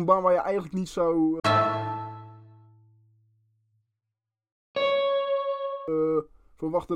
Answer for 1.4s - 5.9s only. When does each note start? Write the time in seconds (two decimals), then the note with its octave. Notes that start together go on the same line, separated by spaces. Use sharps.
1.44 A2 E5 A5
4.76 C#5